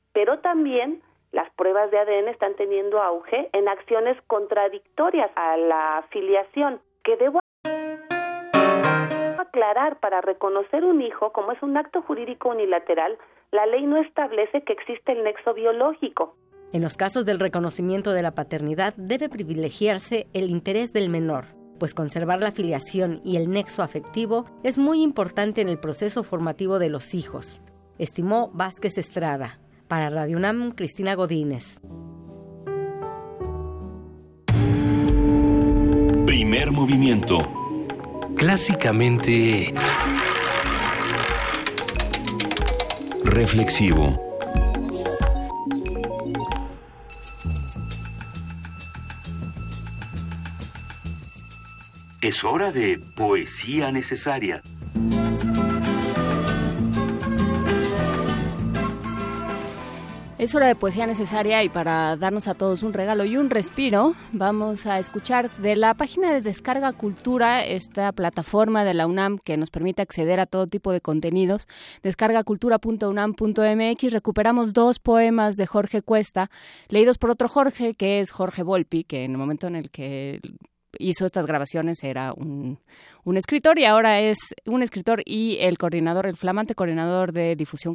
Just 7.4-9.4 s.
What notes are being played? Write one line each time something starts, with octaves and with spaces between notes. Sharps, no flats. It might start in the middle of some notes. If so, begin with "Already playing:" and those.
D#4
F4
F#3 G3 C#4 F#4 A4 D#5
D#3 A#4 C5 G5
D#4